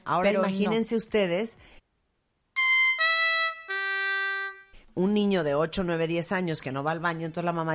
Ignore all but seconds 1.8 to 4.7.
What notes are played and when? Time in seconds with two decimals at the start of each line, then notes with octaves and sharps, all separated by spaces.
2.57 C6
3.00 E5
3.70 G4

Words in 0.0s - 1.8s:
Ahora Pero imagínense ustedes